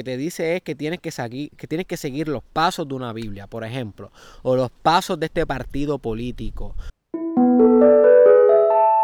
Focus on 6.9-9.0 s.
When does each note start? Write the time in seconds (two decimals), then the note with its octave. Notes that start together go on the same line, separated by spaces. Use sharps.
7.14 E4
7.37 B3
7.59 A4
7.81 D5
8.04 B4
8.26 G#4
8.49 E5
8.70 A5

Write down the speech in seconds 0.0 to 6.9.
te dice es que tienes que, seguir, que tienes que seguir los pasos de una Biblia, por ejemplo, o los pasos de este partido político,